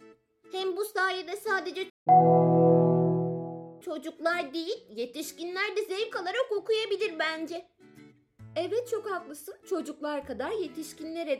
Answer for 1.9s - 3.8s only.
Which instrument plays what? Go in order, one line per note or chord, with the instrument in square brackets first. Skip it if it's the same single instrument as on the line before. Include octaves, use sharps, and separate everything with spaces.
[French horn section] B2 E3 [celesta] F#5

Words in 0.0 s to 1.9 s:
Hem bu sayede sadece